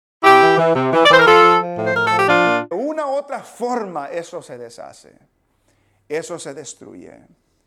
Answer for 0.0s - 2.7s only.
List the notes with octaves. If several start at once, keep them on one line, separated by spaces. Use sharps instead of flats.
C3 E4 G4
E3
E3
C3
E3
D5
E3 C5
A#4
F3 F4 A4
F3
F3
A2
C5
A2 A#4
A4
F3
G4
F3 D4 F4
A#2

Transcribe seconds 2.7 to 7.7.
una u otra forma eso se deshace. Eso se destruye.